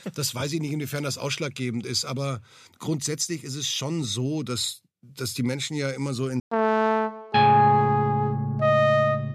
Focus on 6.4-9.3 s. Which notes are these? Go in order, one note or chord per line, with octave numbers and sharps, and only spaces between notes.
A3
C#2 A2 G#4 G#5
D#5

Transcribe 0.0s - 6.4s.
das weiß ich nicht, inwiefern das ausschlaggebend ist, aber grundsätzlich ist es schon so, dass dass die Menschen ja immer so in